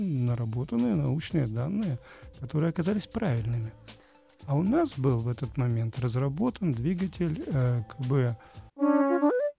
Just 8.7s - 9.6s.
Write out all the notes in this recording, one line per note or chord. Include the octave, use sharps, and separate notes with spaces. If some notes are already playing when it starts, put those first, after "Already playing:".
C#4 D4
F4
D4
B4
D5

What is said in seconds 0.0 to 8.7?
наработанные научные данные, которые оказались правильными. А у нас был в этот момент разработан двигатель э, КБ